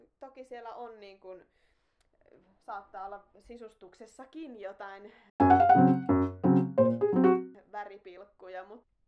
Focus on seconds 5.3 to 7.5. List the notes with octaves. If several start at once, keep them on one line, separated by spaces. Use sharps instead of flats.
F#2 G#5
F#5
F5
F#5
C#3 F#3 C4
F#2
C#3 F#3 C4
A#2 C5
G#4
F#3 C4
F#4